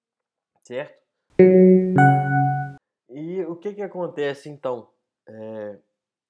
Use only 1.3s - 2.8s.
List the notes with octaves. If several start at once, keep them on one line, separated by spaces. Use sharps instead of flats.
F#3
C#3 F#5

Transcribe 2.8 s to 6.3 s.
E o que que acontece então? É,